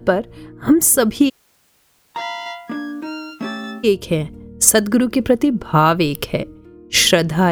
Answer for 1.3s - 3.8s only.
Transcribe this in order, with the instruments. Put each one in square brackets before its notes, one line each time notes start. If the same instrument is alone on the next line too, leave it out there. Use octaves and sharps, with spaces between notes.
[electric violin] F5 B5 [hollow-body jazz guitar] A#5
[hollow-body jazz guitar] A#3 D4 [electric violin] G#6
[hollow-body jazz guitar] D#4 [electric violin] F6
[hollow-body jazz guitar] A3 C#4 G4 [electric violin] E6 A6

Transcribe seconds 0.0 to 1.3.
पर हम सभी